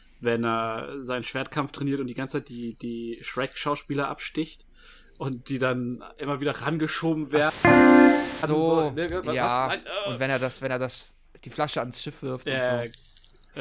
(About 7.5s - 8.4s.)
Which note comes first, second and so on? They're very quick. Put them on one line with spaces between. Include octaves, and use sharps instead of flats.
F4 D4 C4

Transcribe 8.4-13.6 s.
Ach so, ne, was- ja. was- nein, äh, Und wenn er das, wenn er das, die Flasche ans Schiff wirft äh, und so.